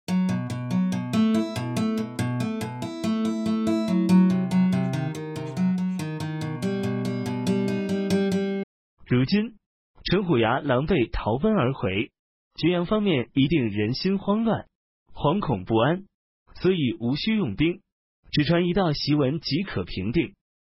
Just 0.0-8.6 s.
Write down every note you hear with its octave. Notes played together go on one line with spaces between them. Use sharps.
F#3
B2
B2
F#3
B2
A3
E4
B2
A3
B2
B2
A3
B2
E4
A3
E4
A3
E4
F#3
F#3
C3
F#3
C3
D#3
D#3
C3
F#3
F#3
D#3
D#3
B2
G3
B2
G3
B2
G3
D#4
G3
G3
G3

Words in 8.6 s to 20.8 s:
如今陈虎牙狼狈逃奔而回。浔阳方面一定人心慌乱，惶恐不安，所以无需用兵，只传一道檄文即可平定。